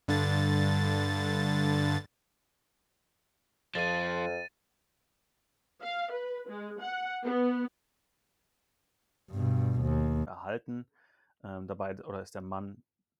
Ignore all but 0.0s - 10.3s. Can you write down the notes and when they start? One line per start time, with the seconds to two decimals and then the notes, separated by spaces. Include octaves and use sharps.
0.08 G2 D3 A6
3.75 F2 F3 F4 A6 D#7
5.82 F5
6.12 B4
6.49 G#3
6.80 F#5
7.24 B3
9.30 G2 B2
9.82 D#2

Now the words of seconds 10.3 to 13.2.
erhalten, ähm, dabei oder ist der Mann